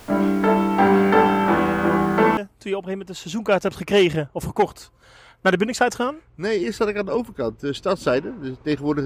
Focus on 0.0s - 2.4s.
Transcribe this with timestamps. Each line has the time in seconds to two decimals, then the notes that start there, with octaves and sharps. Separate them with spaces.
0.08 G2 D3 G3 E4
0.43 G2 D3 G3 E4 A4
0.78 A1 G2 G3 G4
1.12 A1 G2 G3 A4
1.48 E2 E3 G3
1.83 E2 E3 G3
2.18 E3 A3 E4 A4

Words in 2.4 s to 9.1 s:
op een gegeven moment een seizoenkaart hebt gekregen of gekocht, naar de Bunningside gegaan? Nee, eerst zat ik aan de overkant, de stadszijde. Dus tegenwoordig